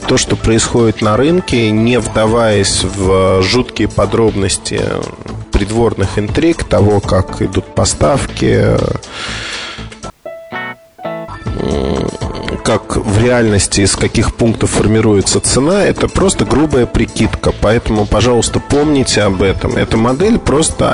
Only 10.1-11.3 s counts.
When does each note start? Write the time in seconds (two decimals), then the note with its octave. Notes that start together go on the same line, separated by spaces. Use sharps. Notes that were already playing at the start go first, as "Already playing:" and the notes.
10.26 E5
10.52 B2 F#3 A3 F#4
10.98 F#5
11.04 E3 A3 E5